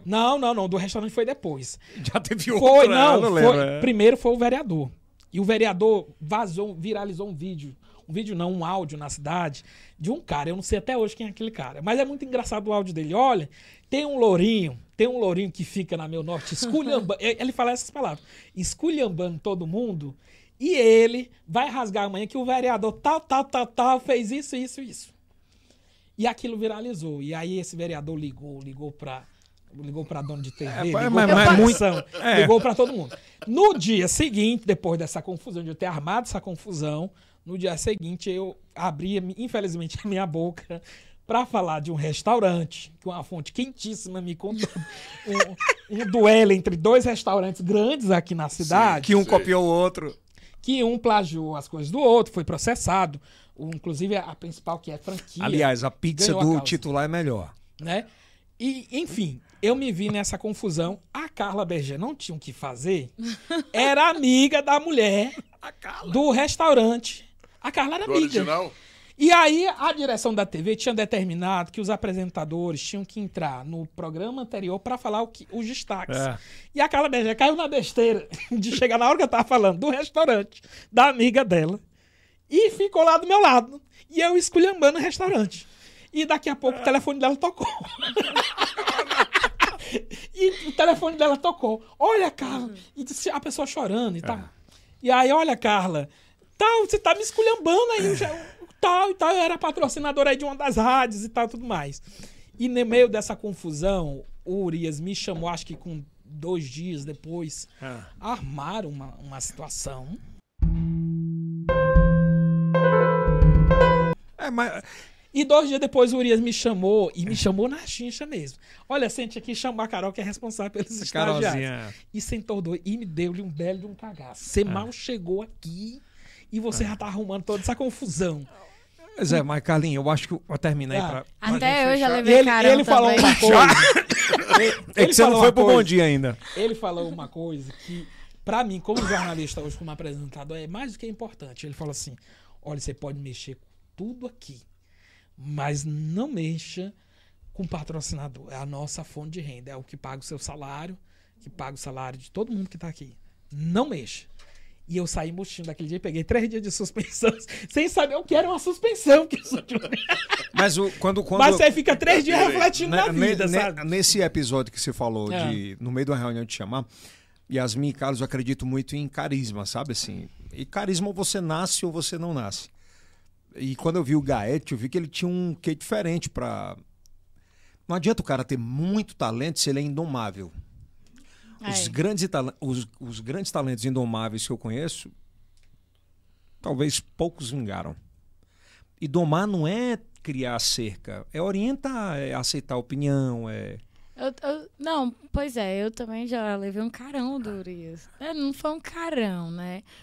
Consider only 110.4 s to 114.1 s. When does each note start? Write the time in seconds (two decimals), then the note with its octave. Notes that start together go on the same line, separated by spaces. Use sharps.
110.62 E3
111.69 D#3 C5
111.95 E3
112.74 C5
112.84 B4
112.92 A4
113.01 B4
113.27 D#3
113.42 D#3
113.55 D#3
113.68 E3 C5
113.81 B4